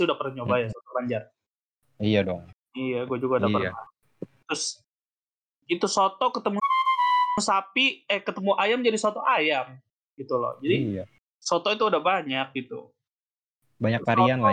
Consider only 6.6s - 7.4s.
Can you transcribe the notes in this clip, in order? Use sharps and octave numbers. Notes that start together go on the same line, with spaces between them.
C#6
C6
C6
B5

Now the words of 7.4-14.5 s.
sapi, eh ketemu ayam jadi soto ayam gitu loh. Jadi Iya. soto itu udah banyak gitu. Banyak varian lah